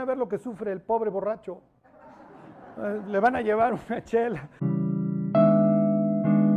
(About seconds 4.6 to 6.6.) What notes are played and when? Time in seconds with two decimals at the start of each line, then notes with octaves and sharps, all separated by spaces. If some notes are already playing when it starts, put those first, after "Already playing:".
Already playing: C#3 E3 G3
5.34 D#3 G#3 B3 D4 E5
6.24 D#3 G#3 B3 D4